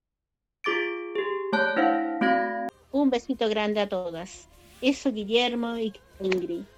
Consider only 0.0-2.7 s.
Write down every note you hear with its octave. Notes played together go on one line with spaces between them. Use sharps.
F4 G#4 D6 A6 D7
G4 G#4
A3 C#5 A5 F#6 G6
D4 E4 C5 F5 F#5
A3 C4 F#4 F5 G#6 A#6